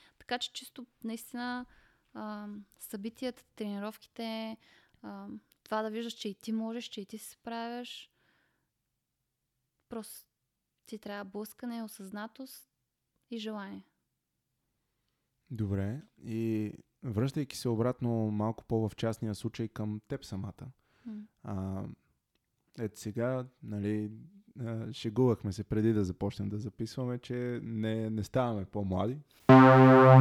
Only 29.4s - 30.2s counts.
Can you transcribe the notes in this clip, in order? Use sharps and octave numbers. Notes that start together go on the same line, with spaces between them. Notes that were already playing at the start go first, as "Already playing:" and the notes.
C3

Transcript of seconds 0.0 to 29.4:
Така че чисто наистина а, събитията, тренировките, а, това да виждаш, че и ти можеш, че и ти се справяш, просто ти трябва блъскане, осъзнатост и желание. Добре. И връщайки се обратно малко по-в частния случай към теб самата. Mm. А, ето сега, нали, шегувахме се преди да започнем да записваме, че не, не ставаме по-млади.